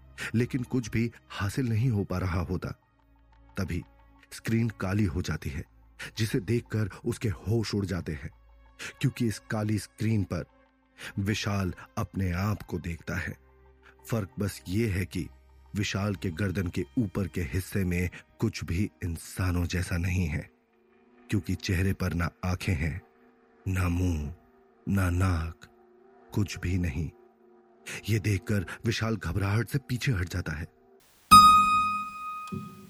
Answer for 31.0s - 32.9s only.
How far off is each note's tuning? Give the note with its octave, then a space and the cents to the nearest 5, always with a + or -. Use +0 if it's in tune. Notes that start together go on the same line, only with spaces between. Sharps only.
D#6 +5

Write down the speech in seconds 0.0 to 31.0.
लेकिन कुछ भी हासिल नहीं हो पा रहा होता। तभी स्क्रीन काली हो जाती है, जिसे देखकर उसके होश उड़ जाते हैं, क्योंकि इस काली स्क्रीन पर विशाल अपने आप को देखता है। फ़र्क बस ये है कि विशाल के गर्दन के ऊपर के हिस्से में कुछ भी इंसानों जैसा नहीं है। क्योंकि चेहरे पर ना आँखें हैं, ना मुँह, ना नाक, कुछ भी नहीं। यह देखकर विशाल घबराहट से पीछे हट जाता है